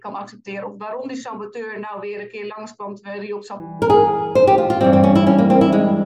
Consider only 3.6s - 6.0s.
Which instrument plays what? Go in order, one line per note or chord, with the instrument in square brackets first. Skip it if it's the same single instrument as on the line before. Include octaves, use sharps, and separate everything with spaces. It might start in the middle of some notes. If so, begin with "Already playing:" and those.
Already playing: [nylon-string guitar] E3 G3
A#4
G#4
C5
G4
F4
F4
G2 E3 G3 C4
C4
C#4
E4
C#4
A#3
C4
E4
G#3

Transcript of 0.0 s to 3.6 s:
kan accepteren, of waarom die saboteur nou weer een keer langskwam terwijl hij op zat